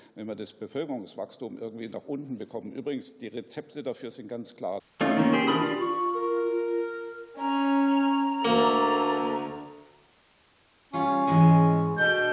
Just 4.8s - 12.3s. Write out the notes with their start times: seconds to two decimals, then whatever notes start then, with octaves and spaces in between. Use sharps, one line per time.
5.01 A3 C#4 D#4 F4
5.17 D#3 A#3 C#4
5.33 G4 G#4 C5
5.47 E3 D4 A#4 B5 D#6
5.61 F4 G4 D5
5.81 F4 C#6
6.14 A#4
7.39 C#4 A#5
8.45 D2 A#3 A4
10.93 G3 C#4 F4
11.27 G#2 E3 G#3
11.98 B2 D4 A4 G6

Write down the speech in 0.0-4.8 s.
wenn wir das Bevölkerungswachstum irgendwie nach unten bekommen. Übrigens, die Rezepte dafür sind ganz klar.